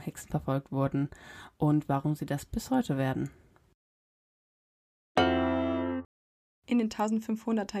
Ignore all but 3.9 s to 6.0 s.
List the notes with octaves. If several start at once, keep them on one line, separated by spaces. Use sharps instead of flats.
F2 C4 E4 F#4 F6 F#7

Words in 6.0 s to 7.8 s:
In den 1500er